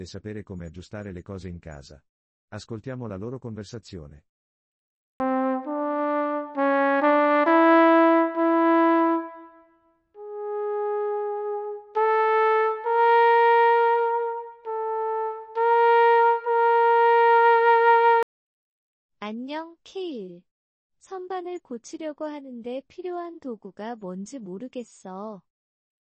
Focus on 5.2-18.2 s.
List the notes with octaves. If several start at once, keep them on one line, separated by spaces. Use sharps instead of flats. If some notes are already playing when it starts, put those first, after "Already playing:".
Already playing: C4
D4
C#4
D4
E4
E4
G#4
A4
A#4
A4
A#4
A#4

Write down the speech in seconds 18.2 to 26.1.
안녕, 케일. 선반을 고치려고 하는데 필요한 도구가 뭔지 모르겠어.